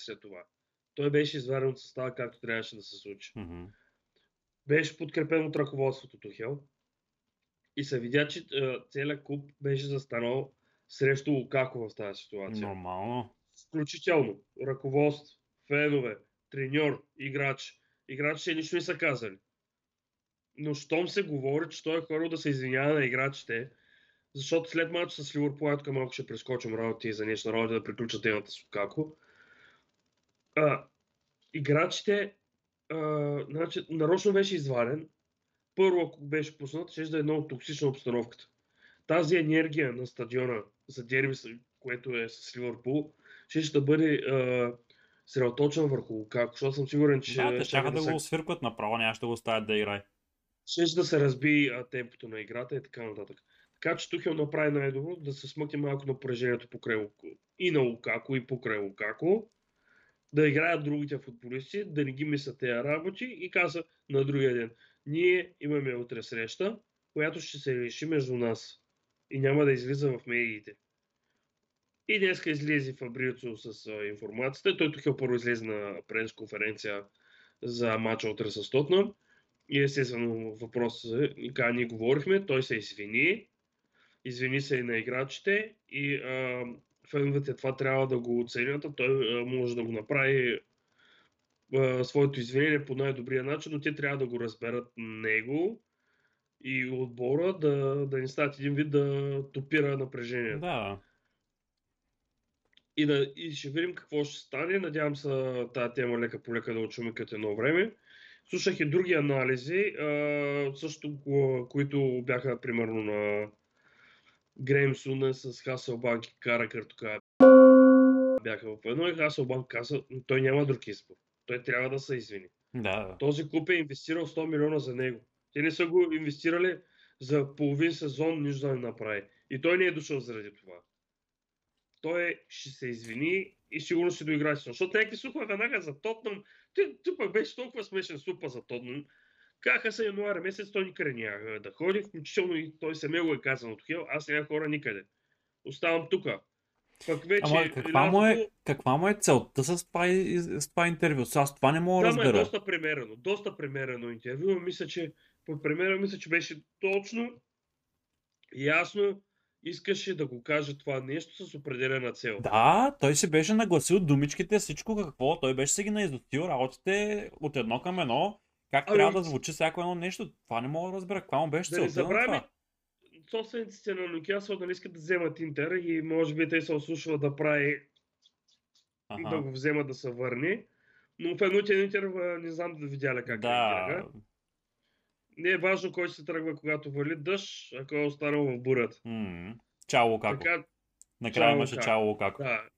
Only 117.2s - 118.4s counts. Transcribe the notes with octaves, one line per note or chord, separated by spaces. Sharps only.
C4 C5